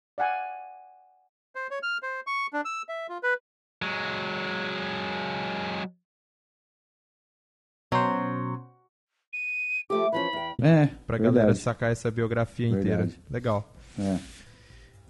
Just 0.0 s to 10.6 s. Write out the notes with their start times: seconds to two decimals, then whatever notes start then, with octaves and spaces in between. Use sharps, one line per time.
0.18 D5 F5 F#5 G#5
1.55 C5
1.71 C#5
1.83 F6
2.02 C5
2.27 C#6
2.53 D4
2.65 E6
2.89 E5
3.09 F4
3.23 B4
3.82 F#3 G#3
7.92 B2 F#3 C#4 C5
9.33 D#7
9.90 F3 A3 G4 D6
10.12 E3 F3 C#4 B5
10.33 E2 G5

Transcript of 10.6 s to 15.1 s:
É, pra verdade. galera sacar essa biografia inteira. Verdade. Legal. é,